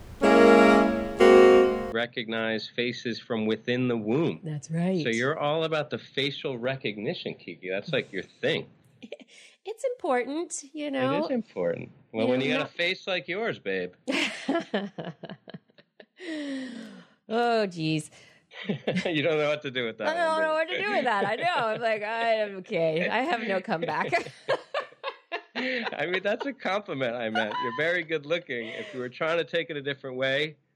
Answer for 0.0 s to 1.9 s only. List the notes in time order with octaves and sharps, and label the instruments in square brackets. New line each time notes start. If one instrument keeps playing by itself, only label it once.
[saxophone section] G#3 A#3 C#4 E4 A#4
G#3 A#3 C4 F#4